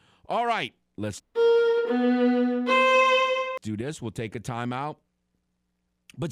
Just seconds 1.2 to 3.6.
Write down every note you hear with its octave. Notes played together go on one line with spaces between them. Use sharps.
A#4
B3
C5